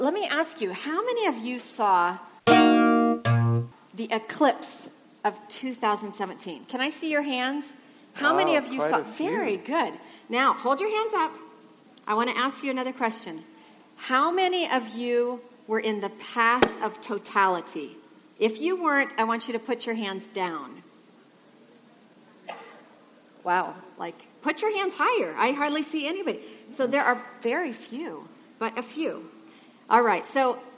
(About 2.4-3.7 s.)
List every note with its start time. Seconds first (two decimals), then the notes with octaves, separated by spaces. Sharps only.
2.47 A#3 D#4 F#4
3.25 A#2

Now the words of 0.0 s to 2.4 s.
let me ask you how many of you saw